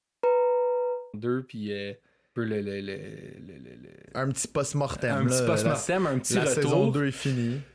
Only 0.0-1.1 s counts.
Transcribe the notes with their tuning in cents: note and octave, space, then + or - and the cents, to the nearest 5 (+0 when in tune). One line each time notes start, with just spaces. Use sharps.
B4 +0 A#5 -10